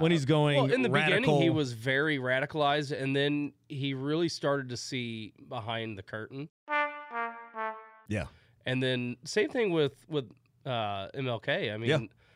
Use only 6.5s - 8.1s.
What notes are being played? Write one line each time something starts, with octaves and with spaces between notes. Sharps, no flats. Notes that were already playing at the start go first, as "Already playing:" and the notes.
D4
A#3
A3